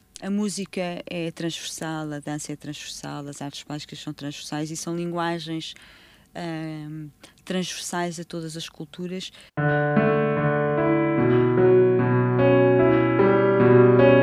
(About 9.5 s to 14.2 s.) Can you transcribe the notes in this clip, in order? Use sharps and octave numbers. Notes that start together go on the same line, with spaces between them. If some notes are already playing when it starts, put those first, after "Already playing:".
D3
A3
D3
E4
B2
F#3
B2
C#4
E4
G3
B2
C#4